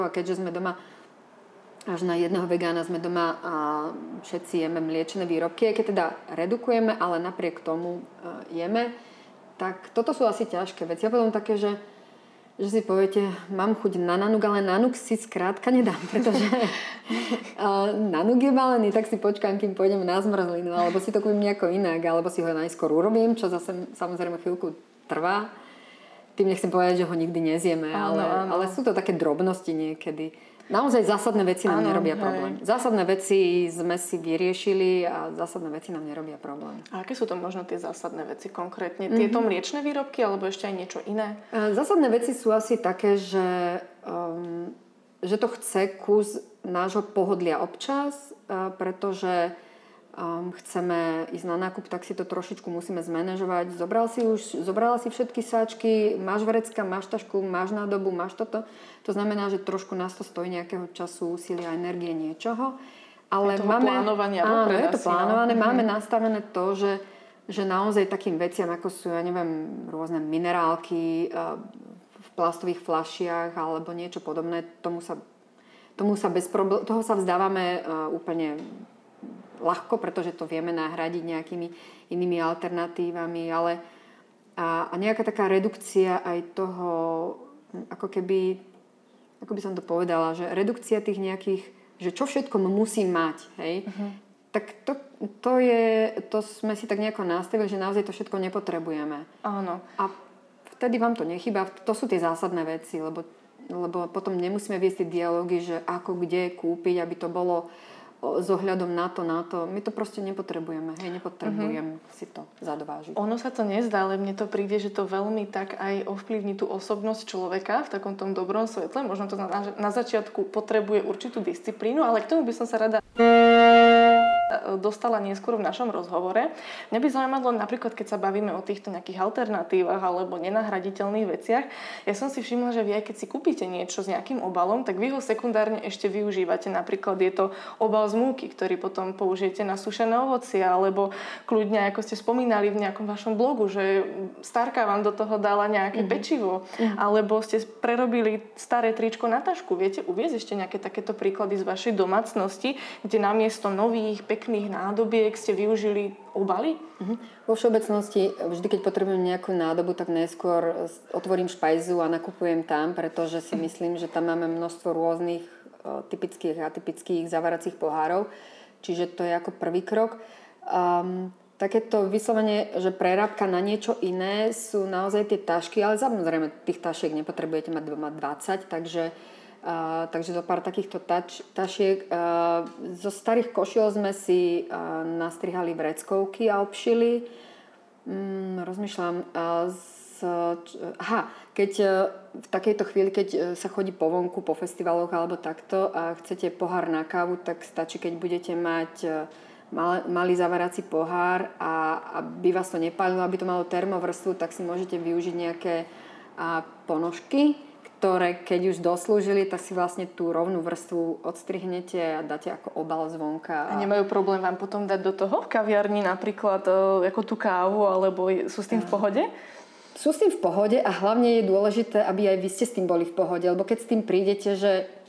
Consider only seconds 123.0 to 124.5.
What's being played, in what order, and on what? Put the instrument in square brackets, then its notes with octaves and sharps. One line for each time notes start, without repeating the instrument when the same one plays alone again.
[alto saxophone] A#3 [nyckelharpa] F5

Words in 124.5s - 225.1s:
e, dostala neskôr v našom rozhovore. Mňa by zaujímalo napríklad, keď sa bavíme o týchto nejakých alternatívach alebo nenahraditeľných veciach. Ja som si všimla, že vy aj keď si kúpite niečo s nejakým obalom, tak vy ho sekundárne ešte využívate. Napríklad je to obal z múky, ktorý potom použijete nasušené ovocie, alebo kľudne, ako ste spomínali v nejakom vašom blogu, že starka vám do toho dala nejaké mm-hmm. pečivo, mm-hmm. alebo ste prerobili staré tričko na tašku. Viete uviezť ešte nejaké takéto príklady z vašej domácnosti, kde namiesto nových, pekných nádobiek ste využili obaly? Mm-hmm. Vo všeobecnosti, vždy keď potrebujem nejakú nádobu, tak najskôr otvorím špajzu a nakupujem tam, pretože si myslím, že tam máme množstvo rôznych typických a atypických zavaracích pohárov. Čiže to je ako prvý krok. Um, takéto vyslovene, že prerábka na niečo iné sú naozaj tie tašky, ale samozrejme tých tašiek nepotrebujete mať 20, takže, uh, takže zo pár takýchto tač, tašiek. Uh, zo starých košiel sme si uh, nastrihali vreckovky a obšili. Um, rozmýšľam, uh, z, aha, keď e, v takejto chvíli, keď e, sa chodí po vonku, po festivaloch alebo takto a chcete pohár na kávu, tak stačí, keď budete mať e, mal, malý zavarací pohár a aby vás to nepálilo, aby to malo termovrstvu, tak si môžete využiť nejaké ponožky, ktoré keď už doslúžili, tak si vlastne tú rovnú vrstvu odstrihnete a dáte ako obal zvonka. A, a nemajú problém vám potom dať do toho v kaviarni napríklad ako tú kávu, alebo sú s tým v pohode? Sú s tým v pohode a hlavne je dôležité, aby aj vy ste s tým boli v pohode, lebo keď s tým prídete, že